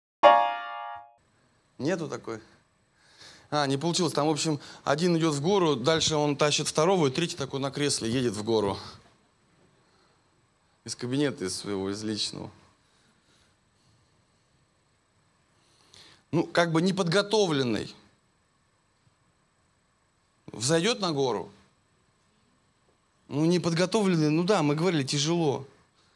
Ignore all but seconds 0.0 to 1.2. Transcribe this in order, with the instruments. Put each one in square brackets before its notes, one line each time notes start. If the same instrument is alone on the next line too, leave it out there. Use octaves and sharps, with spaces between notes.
[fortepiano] D5 F5 G#5 A#5 C#6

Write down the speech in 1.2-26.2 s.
Нету такой? А, не получилось. Там, в общем, один идет в гору, дальше он тащит второго, и третий такой на кресле едет в гору. Из кабинета, из своего, из личного. Ну, как бы неподготовленный. Взойдет на гору. Ну, неподготовленный, ну да, мы говорили, тяжело.